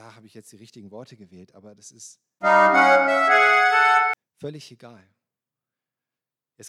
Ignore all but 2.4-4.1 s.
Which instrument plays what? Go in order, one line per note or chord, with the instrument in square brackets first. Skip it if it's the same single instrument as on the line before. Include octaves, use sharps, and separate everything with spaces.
[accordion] G3 D#4 [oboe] F5
[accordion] C#4 F#5
E5
[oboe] G#4 [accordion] F#5
[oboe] A4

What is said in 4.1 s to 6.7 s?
völlig egal. Es